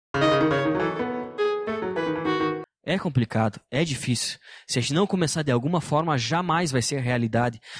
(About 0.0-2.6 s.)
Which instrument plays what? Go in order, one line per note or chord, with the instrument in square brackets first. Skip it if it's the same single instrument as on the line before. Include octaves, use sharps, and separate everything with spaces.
[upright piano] C#3
[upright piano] D#3 [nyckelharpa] D#5
[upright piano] C#3
D#3
[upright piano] C#3 [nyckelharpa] C#5
[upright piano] D#3
F#3
[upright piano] E3 [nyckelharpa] A4
[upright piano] B3
[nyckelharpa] G#4
[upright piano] A3 [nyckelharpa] A4
[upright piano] F#3
[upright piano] E3 [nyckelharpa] B4
[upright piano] D#3
E3
[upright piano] D#3 [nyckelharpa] F#4
[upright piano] D#3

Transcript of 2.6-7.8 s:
é complicado, é difícil. Se a gente não começar de alguma forma, jamais vai ser realidade.